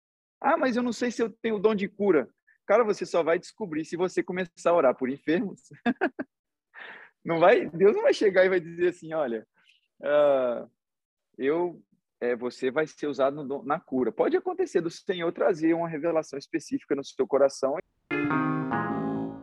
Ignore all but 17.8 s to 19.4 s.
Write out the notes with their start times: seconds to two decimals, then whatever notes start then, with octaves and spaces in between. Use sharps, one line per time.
18.11 D3 F4 G#4
18.30 C3 D#3
18.71 A#2 E3 G#3
18.89 A1